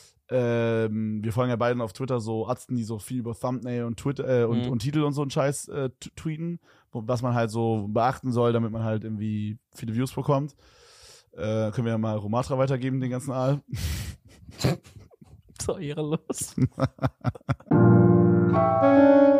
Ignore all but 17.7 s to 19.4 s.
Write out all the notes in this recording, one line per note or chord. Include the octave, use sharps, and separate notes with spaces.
G2 A#2 F3
E5 G5 C#6
C#4
D4